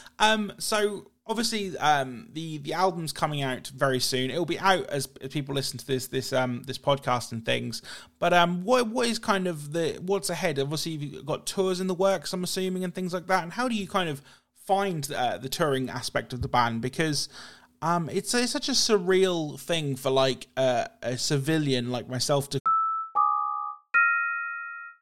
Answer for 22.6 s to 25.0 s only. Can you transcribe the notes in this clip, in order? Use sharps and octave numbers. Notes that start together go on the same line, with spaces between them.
E6
G#5 D6 D#6
E6 F6 A#6 D#7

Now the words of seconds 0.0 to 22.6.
Um, so obviously, um, the the album's coming out very soon. It'll be out as, as people listen to this this um this podcast and things. But um, what what is kind of the what's ahead? Obviously, you've got tours in the works. I'm assuming and things like that. And how do you kind of find uh, the touring aspect of the band because. Um, it's, it's such a surreal thing for like uh, a civilian like myself to